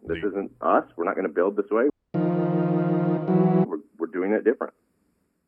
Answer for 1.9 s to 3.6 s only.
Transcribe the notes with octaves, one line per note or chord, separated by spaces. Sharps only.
D#3 F3
E3 F#3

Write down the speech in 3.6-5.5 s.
We're we're doing it different.